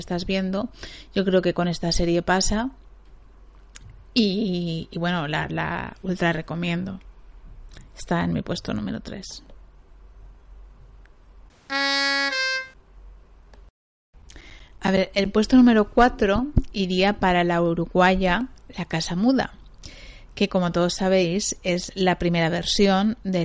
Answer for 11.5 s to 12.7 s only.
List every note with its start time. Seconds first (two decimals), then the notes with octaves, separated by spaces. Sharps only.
11.71 C#4
12.31 C5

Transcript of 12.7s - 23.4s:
A ver, el puesto número 4 iría para la uruguaya La Casa Muda que como todos sabéis es la primera versión de